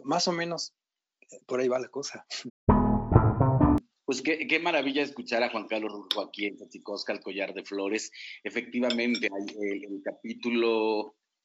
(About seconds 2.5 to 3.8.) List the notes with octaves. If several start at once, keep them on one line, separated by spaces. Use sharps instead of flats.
D1 G#3 B3
D2 G#2
C3
C#2 F#2 B3 D4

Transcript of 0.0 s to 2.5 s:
Más o menos eh, por ahí va la cosa.